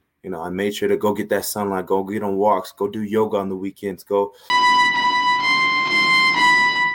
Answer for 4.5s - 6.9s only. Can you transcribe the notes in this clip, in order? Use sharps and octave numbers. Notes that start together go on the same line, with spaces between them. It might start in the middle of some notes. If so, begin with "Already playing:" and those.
Already playing: B5
B5
C6
C6
B5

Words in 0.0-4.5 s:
You know, I made sure to go get that sunlight, go get on walks, go do yoga on the weekends, go,